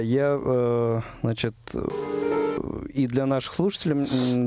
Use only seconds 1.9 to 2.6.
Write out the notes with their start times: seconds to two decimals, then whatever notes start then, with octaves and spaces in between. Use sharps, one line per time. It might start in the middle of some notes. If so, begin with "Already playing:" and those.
Already playing: D#2 D3 G3 A#3 D4 G#4
2.02 G#4
2.22 A#4
2.32 A4